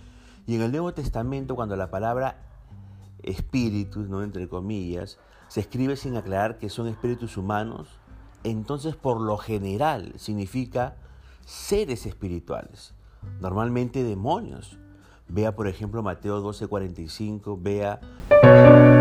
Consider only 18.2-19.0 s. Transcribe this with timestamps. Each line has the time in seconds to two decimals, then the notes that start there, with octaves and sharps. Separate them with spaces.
18.31 D5
18.43 B2 C#5
18.64 D4 D5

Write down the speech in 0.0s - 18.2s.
Y en el Nuevo Testamento, cuando la palabra espíritus, ¿no? entre comillas, se escribe sin aclarar que son espíritus humanos, entonces por lo general significa seres espirituales, normalmente demonios. Vea por ejemplo Mateo 12:45, vea